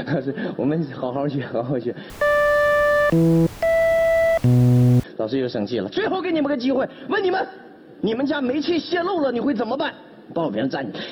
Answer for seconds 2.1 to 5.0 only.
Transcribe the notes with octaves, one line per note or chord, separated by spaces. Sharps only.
D5
E3
E5
B2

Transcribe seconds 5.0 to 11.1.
老师又生气了。最后给你们个机会，问你们，你们家煤气泄漏了，你会怎么办？报名站起来。